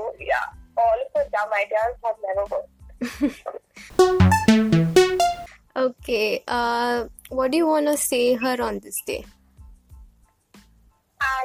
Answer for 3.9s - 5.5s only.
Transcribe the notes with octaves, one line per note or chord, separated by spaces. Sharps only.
F#4
F#2
A5
A3
E3
F#4
F5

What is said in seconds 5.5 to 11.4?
Okay. Uh, what do you want to say her on this day? I